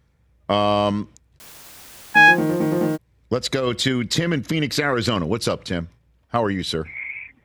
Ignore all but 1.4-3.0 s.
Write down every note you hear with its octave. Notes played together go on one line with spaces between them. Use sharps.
D#3 G#5
F3
D#3
F3
D#3
F3
D#3